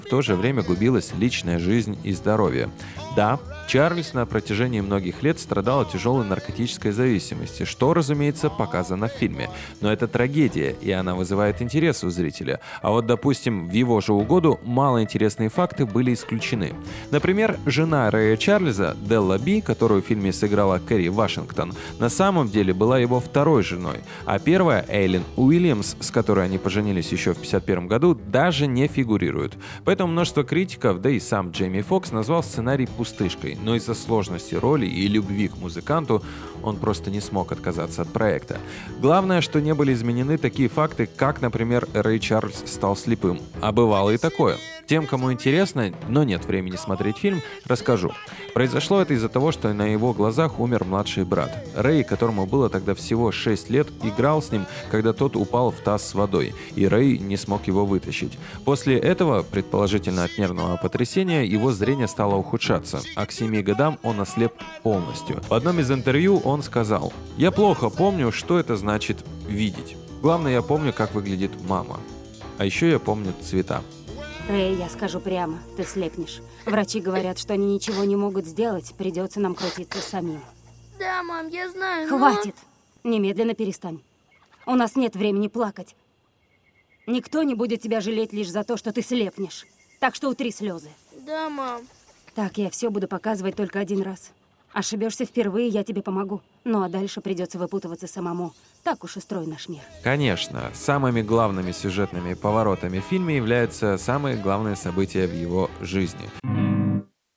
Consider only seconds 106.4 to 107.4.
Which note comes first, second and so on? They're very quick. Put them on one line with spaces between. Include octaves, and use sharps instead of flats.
C3 G#2 B3 D#3 G3